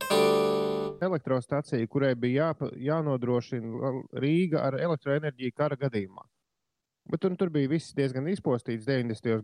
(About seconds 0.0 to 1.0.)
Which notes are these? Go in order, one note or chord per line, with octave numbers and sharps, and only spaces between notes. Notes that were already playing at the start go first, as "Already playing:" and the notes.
C5
D2 D3 G3 D5